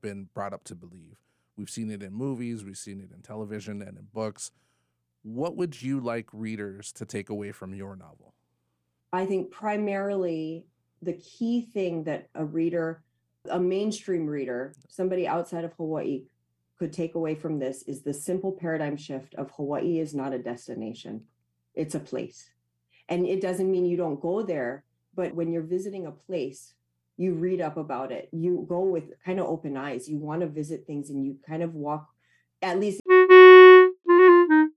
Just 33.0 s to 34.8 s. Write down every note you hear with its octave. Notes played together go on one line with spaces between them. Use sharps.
F#4
F#4
F4
F#4
F4
D#4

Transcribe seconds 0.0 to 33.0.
been brought up to believe we've seen it in movies we've seen it in television and in books what would you like readers to take away from your novel? I think primarily the key thing that a reader, a mainstream reader, somebody outside of Hawaii could take away from this is the simple paradigm shift of Hawaii is not a destination, it's a place. And it doesn't mean you don't go there, but when you're visiting a place, you read up about it. You go with kind of open eyes. You want to visit things and you kind of walk at least